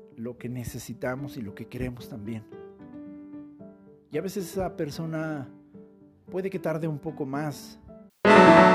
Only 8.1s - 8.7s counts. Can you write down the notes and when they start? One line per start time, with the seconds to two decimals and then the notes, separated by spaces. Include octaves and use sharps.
8.25 B2 G#3 A3 D4
8.36 F#3
8.47 E3
8.57 F#3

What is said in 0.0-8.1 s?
lo que necesitamos y lo que queremos también. Y a veces esa persona puede que tarde un poco más